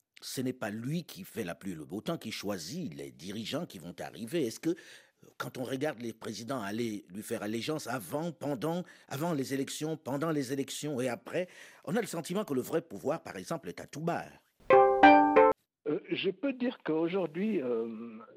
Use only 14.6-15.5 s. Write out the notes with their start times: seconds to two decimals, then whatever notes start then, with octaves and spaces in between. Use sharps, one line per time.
14.70 G4 C5
15.03 D4 G5
15.36 A4 C5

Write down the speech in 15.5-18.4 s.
Euh, je peux dire qu'aujourd'hui, euh,